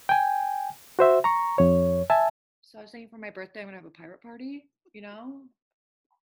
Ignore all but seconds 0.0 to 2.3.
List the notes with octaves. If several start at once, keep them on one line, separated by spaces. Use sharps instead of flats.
G5 G#5
F#4 C5 E5
A#5 C#6
F2 C#5
E5 G#5 A5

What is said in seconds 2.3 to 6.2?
so I was thinking for my birthday I'm gonna have a pirate party, you know,